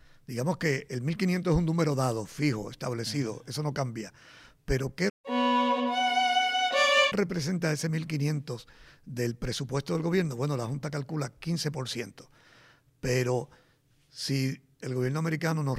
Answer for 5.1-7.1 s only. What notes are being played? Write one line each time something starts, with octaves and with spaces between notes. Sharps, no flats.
B3 C#5
F#5
C#5 D5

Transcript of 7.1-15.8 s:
representa ese 1500 del presupuesto del gobierno? Bueno, la Junta calcula 15%. Pero si el gobierno americano nos